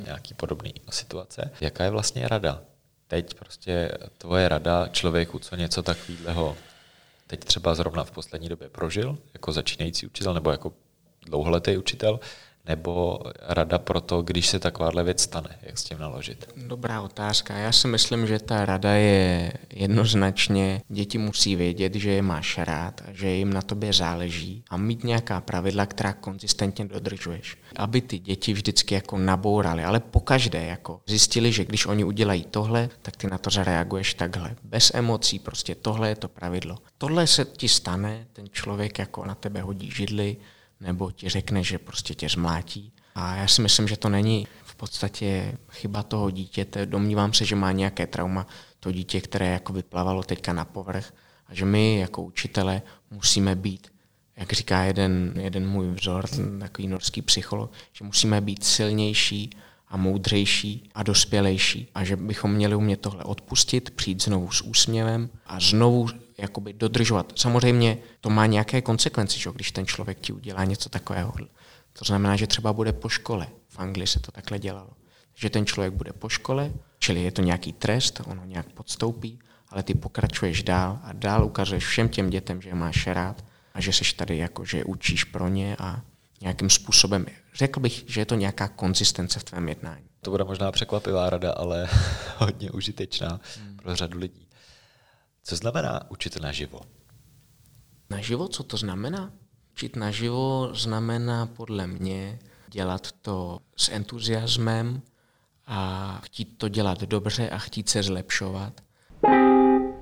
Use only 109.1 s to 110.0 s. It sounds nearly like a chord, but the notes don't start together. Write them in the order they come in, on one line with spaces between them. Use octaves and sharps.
G#4 C4 G4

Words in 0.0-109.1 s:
nějaký podobný situace. Jaká je vlastně rada? Teď prostě tvoje rada člověku, co něco takového teď třeba zrovna v poslední době prožil, jako začínající učitel nebo jako dlouholetý učitel, nebo rada pro to, když se takováhle věc stane? Jak s tím naložit? Dobrá otázka. Já si myslím, že ta rada je jednoznačně, děti musí vědět, že je máš rád, že jim na tobě záleží a mít nějaká pravidla, která konzistentně dodržuješ. Aby ty děti vždycky jako nabourali, ale pokaždé jako zjistili, že když oni udělají tohle, tak ty na to zareaguješ takhle. Bez emocí, prostě tohle je to pravidlo. Tohle se ti stane, ten člověk jako na tebe hodí židly, nebo ti řekne, že prostě tě zmlátí. A já si myslím, že to není v podstatě chyba toho dítěte. Domnívám se, že má nějaké trauma to dítě, které jako vyplavalo teďka na povrch a že my jako učitele musíme být, jak říká jeden, jeden můj vzor, takový norský psycholog, že musíme být silnější a moudřejší a dospělejší a že bychom měli umět tohle odpustit, přijít znovu s úsměvem a znovu jakoby dodržovat. Samozřejmě to má nějaké konsekvence, že? když ten člověk ti udělá něco takového. To znamená, že třeba bude po škole. V Anglii se to takhle dělalo. Že ten člověk bude po škole, čili je to nějaký trest, on ho nějak podstoupí, ale ty pokračuješ dál a dál ukazuješ všem těm dětem, že je máš rád a že seš tady jako, že učíš pro ně a nějakým způsobem, řekl bych, že je to nějaká konzistence v tvém jednání. To bude možná překvapivá rada, ale hodně užitečná hmm. pro řadu lidí. Co znamená učit naživo? Naživo, co to znamená? Učit naživo znamená podle mě dělat to s entuziasmem a chtít to dělat dobře a chtít se zlepšovat.